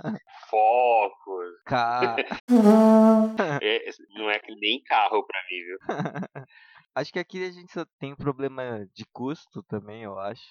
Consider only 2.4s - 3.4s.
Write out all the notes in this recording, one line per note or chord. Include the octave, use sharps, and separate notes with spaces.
B3
A3
G#3
A3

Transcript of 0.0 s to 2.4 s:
Focus, Ca-